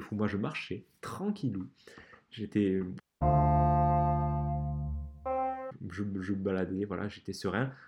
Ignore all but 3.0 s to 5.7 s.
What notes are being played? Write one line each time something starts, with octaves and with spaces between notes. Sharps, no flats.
D2 F3
C4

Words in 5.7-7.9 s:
je, je baladais, voilà, j'étais serein.